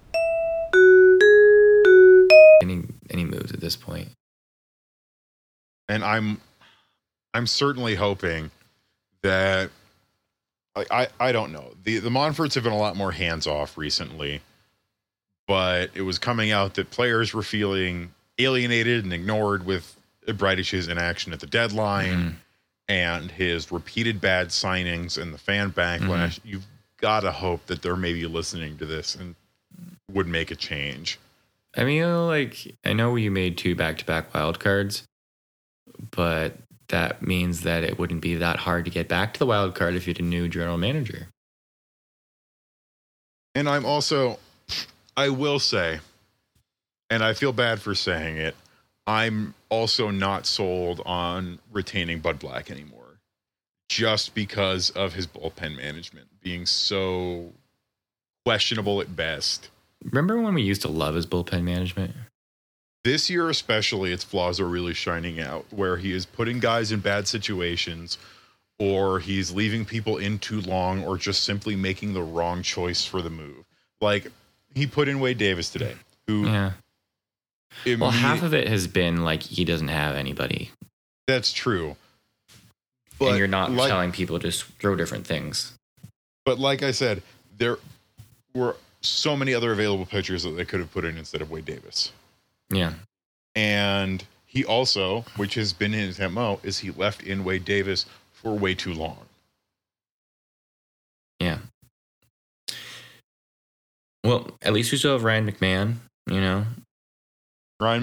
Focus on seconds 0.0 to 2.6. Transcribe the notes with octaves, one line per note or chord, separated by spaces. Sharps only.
E5
F#4
G#4
F#4
D#5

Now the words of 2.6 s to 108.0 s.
any any moves at this point. And I'm, I'm certainly hoping that, like I I don't know the the Monforts have been a lot more hands off recently, but it was coming out that players were feeling alienated and ignored with Bridich's inaction at the deadline. Mhm. and his repeated bad signings and the fan backlash, you've got to hope that they're maybe listening to this and would make a change. I mean, like I know you made two back to back wild cards, but that means that it wouldn't be that hard to get back to the wild card if you had a new general manager. And I'm also, I will say, and I feel bad for saying it, I'm also not sold on retaining Bud Black anymore, just because of his bullpen management being so questionable at best. Remember when we used to love his bullpen management? This year especially its flaws are really shining out where he is putting guys in bad situations or he's leaving people in too long or just simply making the wrong choice for the move like he put in wade davis today who Yeah. Well, half of it has been like he doesn't have anybody, that's true and you're not like, telling people just throw different things. but like i said there were so many other available pitchers that they could have put in instead of wade davis Yeah. and he also which has been in his mo is he left in wade davis for way too long Yeah. Well, at least we still have Ryan McMahon. You know, Ryan